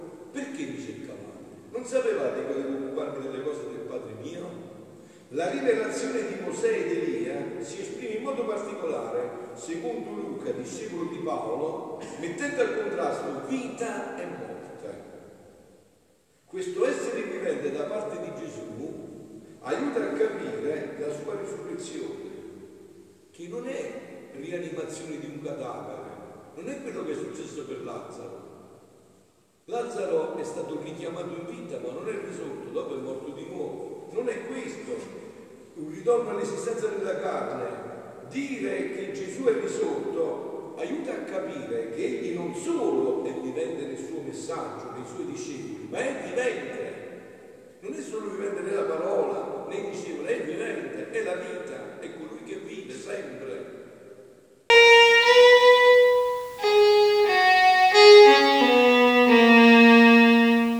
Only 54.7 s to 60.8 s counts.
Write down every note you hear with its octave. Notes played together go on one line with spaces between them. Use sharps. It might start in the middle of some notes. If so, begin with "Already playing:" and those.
Already playing: A#4
B4
B4
G#4
F#4
G#4
C#4
B3
A#3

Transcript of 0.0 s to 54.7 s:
Perché mi cercavate? Non sapevate che occuparmi delle cose del Padre mio? La rivelazione di Mosè ed Elia si esprime in modo particolare, secondo Luca, discepolo di Paolo, mettendo al contrasto vita e morte. Questo essere vivente da parte di Gesù aiuta a capire la sua risurrezione, che non è rianimazione di un cadavere, non è quello che è successo per Lazzaro. Lazzaro è stato richiamato in vita, ma non è risorto, dopo è morto di nuovo. Non è questo un ritorno all'esistenza della carne, dire che Gesù è risorto aiuta a capire che egli non solo è vivente nel suo messaggio, nei suoi discepoli, ma è vivente. Non è solo vivente nella parola, nei discepoli, è vivente, è la vita, è colui che vive sempre.